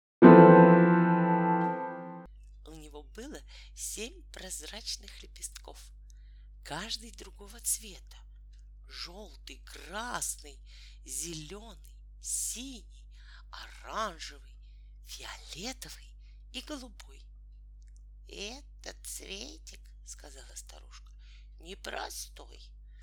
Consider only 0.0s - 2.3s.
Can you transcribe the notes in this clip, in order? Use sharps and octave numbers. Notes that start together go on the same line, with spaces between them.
E3 F3 C4 A4 B4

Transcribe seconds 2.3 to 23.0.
У него было семь прозрачных лепестков, каждый другого цвета. Желтый, красный, зеленый, синий, оранжевый, фиолетовый и голубой. Этот цветик, сказала старушка, непростой.